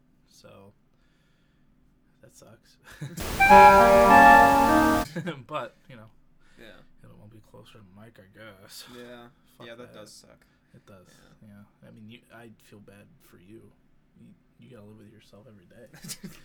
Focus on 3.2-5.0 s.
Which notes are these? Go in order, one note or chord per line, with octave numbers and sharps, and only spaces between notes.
G5
G3 G#5
A#3
C#4 A5
A#3
D#4